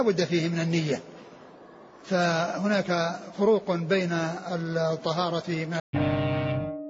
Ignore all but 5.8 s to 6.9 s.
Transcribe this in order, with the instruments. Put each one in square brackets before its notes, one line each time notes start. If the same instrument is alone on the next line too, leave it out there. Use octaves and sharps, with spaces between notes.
[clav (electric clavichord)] G1 [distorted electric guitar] C3 [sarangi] D#3 [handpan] D4